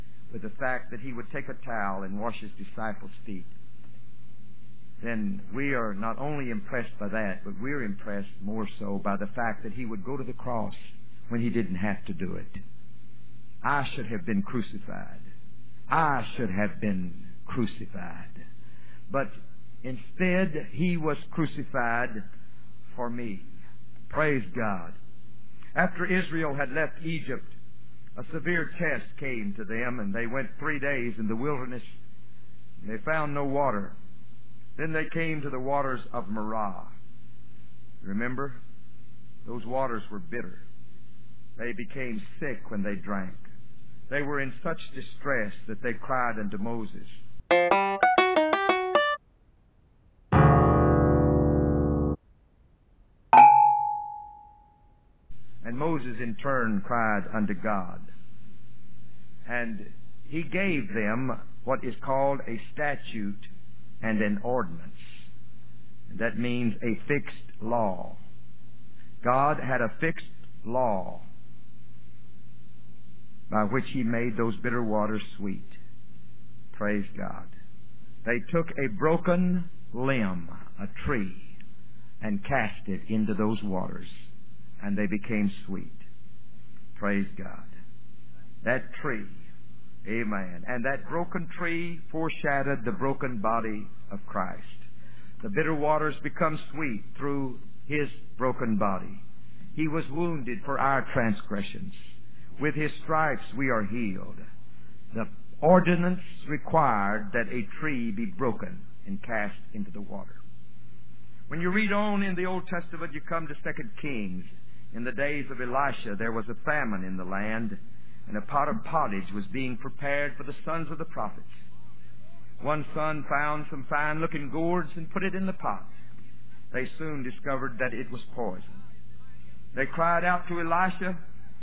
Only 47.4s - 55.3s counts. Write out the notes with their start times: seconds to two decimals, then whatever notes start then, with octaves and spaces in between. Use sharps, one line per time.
47.51 F3
47.71 G3
48.03 F#5
48.18 F#4
48.36 D#4
48.53 G4
48.69 F#4
48.95 D5
50.32 E1 D2
53.33 G#5 A5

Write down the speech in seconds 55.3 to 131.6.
And Moses in turn cried unto God. And he gave them what is called a statute and an ordinance. That means a fixed law. God had a fixed law by which he made those bitter waters sweet. Praise God. They took a broken limb, a tree, and cast it into those waters, and they became sweet. Praise God. That tree, amen. And that broken tree foreshadowed the broken body of Christ. The bitter waters become sweet through his broken body. He was wounded for our transgressions. With his stripes we are healed. The ordinance required that a tree be broken and cast into the water. When you read on in the Old Testament, you come to Second Kings. In the days of Elisha, there was a famine in the land, and a pot of pottage was being prepared for the sons of the prophets. One son found some fine looking gourds and put it in the pot. They soon discovered that it was poison. They cried out to Elisha,